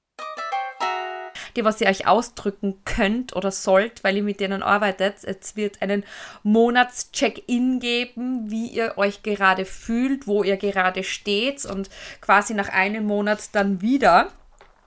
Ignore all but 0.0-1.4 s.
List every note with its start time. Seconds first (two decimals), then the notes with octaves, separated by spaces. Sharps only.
0.19 D#5 D6
0.37 D5 E5
0.52 C5 C#5 G5
0.80 F#4 G#4 E5 A#5